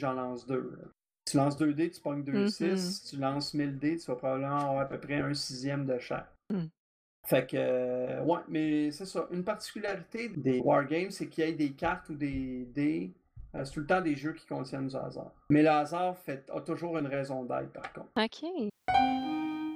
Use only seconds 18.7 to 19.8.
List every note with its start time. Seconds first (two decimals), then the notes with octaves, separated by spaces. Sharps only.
18.88 F#5
18.94 C4 G5
19.26 D#4